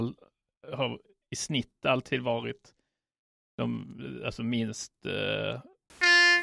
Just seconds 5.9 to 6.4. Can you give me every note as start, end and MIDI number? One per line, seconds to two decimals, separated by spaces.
6.02 6.36 65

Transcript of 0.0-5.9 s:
all, har i snitt alltid varit de alltså minst, eh,